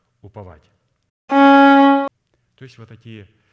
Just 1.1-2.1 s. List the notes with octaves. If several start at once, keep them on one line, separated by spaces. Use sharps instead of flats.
C#4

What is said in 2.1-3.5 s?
То есть вот такие